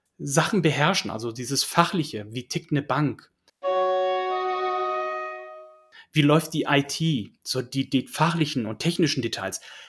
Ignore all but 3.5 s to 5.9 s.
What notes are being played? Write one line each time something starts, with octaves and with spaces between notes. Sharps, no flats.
F#4 C#5
D#5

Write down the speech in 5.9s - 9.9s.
wie läuft die IT, so die, die fachlichen und technischen Details,